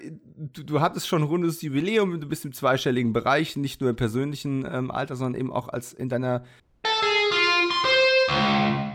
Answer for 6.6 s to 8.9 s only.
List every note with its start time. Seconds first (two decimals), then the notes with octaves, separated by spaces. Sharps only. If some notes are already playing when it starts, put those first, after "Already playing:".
6.85 A4
7.03 G#4
7.32 F4
7.71 C6
7.85 C5
8.28 C#2